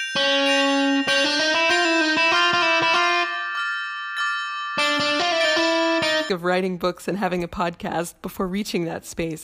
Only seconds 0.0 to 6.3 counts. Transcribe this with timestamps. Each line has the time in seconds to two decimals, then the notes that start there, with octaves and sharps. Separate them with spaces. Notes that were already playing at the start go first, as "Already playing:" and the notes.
Already playing: G6 A#6 D7 F7
0.16 C#4
0.46 G6 A#6 D7 F7
1.08 C#4 G6 A#6 D7 F7
1.24 D4
1.39 D#4
1.55 E4
1.69 F4 G6 A#6 D7 F7
1.85 E4
2.01 D#4
2.17 E4
2.32 F4 D6 F6 A6
2.53 F4
2.62 E4
2.82 E4
2.93 F4 D6 F6 A6
3.55 D6 F6 A6
4.17 D6 F6 A6
4.78 D4 A6 D7 G7
5.00 D4
5.20 F4
5.32 E4
5.40 D#4 A6 D7 G7
5.56 E4
6.02 D#4 A6 D7 G7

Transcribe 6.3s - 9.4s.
of writing books and having a podcast before reaching that space.